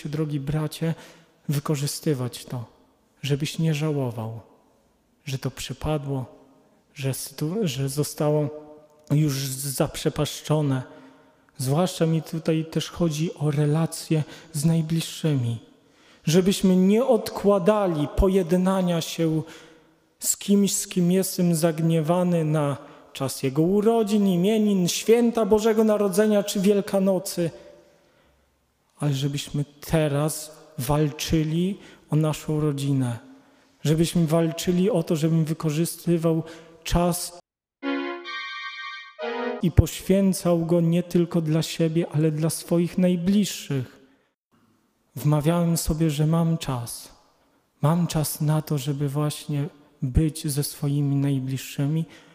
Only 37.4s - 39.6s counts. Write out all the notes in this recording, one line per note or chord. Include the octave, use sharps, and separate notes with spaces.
C#4 F4 B4 C6
C#6 D6 G6 A#6 C7
A#3 B3 G#4 A#4 B4 D#5